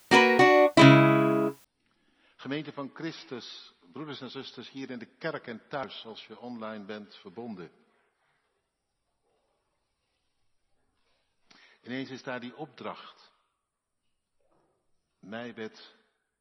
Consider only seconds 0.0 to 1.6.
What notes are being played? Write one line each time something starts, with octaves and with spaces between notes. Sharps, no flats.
A#3 F#4 A#4 B4
D4 F#4
C#3 G#3 E4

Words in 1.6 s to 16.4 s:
Gemeente van Christus, broeders en zusters hier in de kerk en thuis als je online bent verbonden. Ineens is daar die opdracht. Mij werd